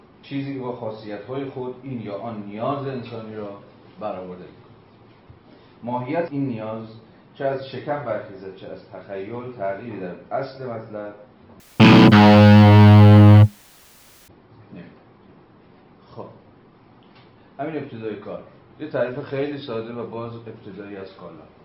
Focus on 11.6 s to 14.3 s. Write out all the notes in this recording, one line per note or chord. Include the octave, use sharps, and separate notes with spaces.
B1 A2
G#2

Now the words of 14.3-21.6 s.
نمیده خب. همین ابتدای کار. یه تعریف خیلی ساده و باز ابتدایی از کالا.